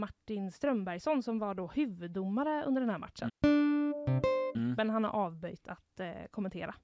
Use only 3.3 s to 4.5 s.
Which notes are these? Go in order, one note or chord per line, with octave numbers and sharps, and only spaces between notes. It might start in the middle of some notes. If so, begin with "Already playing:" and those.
D4
C3
C5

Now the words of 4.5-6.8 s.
Mm. Men han har avböjt att eh, kommentera.